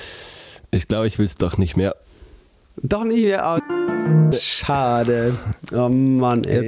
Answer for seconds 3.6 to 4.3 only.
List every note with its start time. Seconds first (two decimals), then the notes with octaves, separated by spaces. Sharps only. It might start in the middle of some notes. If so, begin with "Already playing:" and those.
Already playing: D4
3.69 F4
3.88 A3
4.05 D#3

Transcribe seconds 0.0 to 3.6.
Ich glaube, ich will es doch nicht mehr. Doch nicht mehr aus.